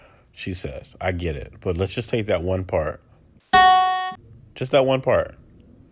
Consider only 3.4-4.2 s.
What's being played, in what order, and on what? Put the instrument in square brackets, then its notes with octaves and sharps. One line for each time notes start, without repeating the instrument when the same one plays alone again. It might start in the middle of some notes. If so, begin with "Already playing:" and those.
[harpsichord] F#4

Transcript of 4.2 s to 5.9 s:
Just that one part.